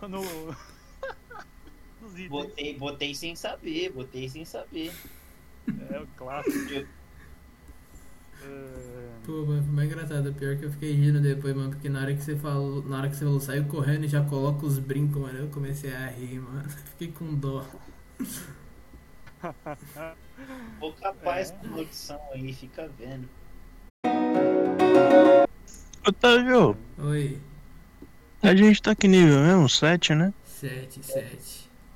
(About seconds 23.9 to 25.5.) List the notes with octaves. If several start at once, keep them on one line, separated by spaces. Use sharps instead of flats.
F#2 B3 D#4
C#3 F#3
F#2
D#4 F#4
C#3 F#3 C#4 F4
D#4 F#4
C#4 F4